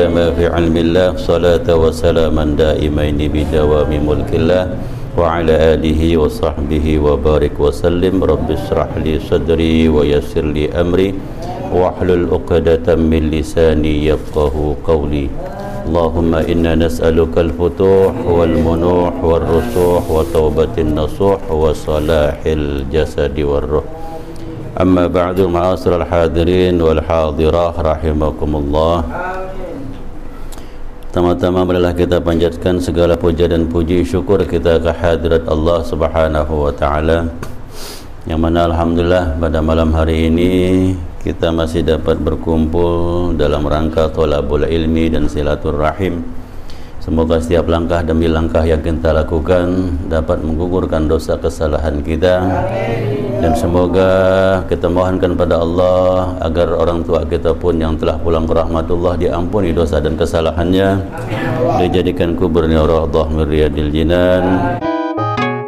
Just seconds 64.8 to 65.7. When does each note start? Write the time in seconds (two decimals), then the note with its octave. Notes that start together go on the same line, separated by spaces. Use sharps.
64.81 D#4 E4 B4 G5
65.17 A2 G#4 D#5 G5
65.37 B2 B3 F#4 G#4 C#5